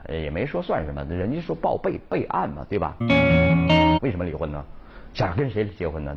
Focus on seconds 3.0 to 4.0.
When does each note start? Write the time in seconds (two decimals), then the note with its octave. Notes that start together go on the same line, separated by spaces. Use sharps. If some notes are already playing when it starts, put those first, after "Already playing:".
Already playing: A#2
3.09 E2 C#4
3.30 E2
3.50 E2
3.70 E2 D#4